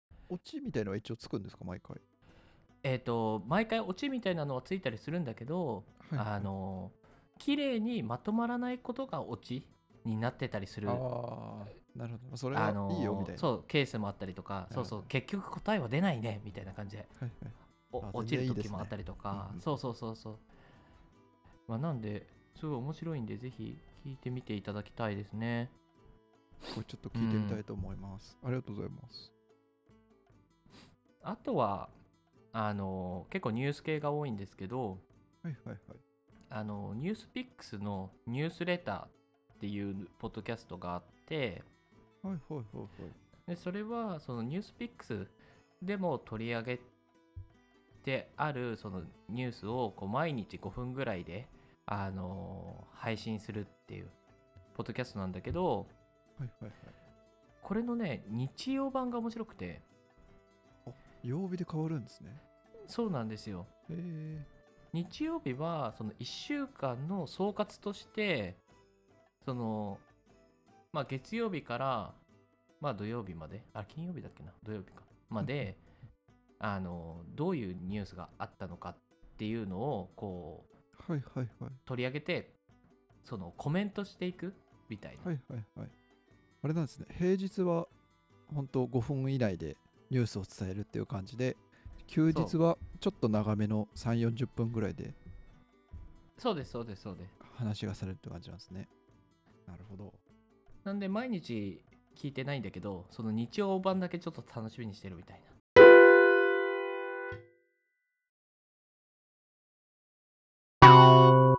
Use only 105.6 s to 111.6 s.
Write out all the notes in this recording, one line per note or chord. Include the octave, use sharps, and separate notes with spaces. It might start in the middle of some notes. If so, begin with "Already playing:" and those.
F4 G4 B4
C3 F#4 B5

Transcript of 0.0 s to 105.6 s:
オチみたいのは一応つくんですか毎回？えっ、と毎回オチみたいなのはついたりするんだけど、はいはい。あの綺麗にまとまらないことがオチになってたりするああなるほど。それはあのーいいよみたいな、そうケースもあったりとかそうそうはい結局答えは出ないねみたいな感じではいはい。あお落ちる時もあったりとかうんうん。そうそうそうそう。まあなんですごい面白いんでぜひ聞いてみていただきたいですね。これちょっと聞いてみたいと思います、ありがとうございます。あとはあの結構ニュース系が多いんですけどはいはいはい。あのニュースピックスのニュースレターっていうポッドキャストがあってはいはいはいはい。でそれはそのニュースピックスでも取り上げ てあるそのニュースをこう毎日5分ぐらいで あの配信するっていうポッドキャストなんだけどはいはいはい。これのね日曜版が面白くて。曜日で変わるんですね。そうなんですよ。へえ。日曜日はその1週間の総括として そのまあ月曜日からまあ土曜日まで？あ金曜日だっけな？土曜日か。まであのどういうニュースがあったのかっていうのをこうはいはいはい。取り上げてそのコメントしていくみたいな、はいはいはい。あれなんですね。平日は 本当5分以内で ニュースを伝えるっていう感じで 休日はちょっと長めの3 4 0分ぐらいで そうですそうですそうです。話がされるって感じなんですねなるほど。なんで毎日聞いてないんだけどその日曜版だけちょっと楽しみにしてるみたい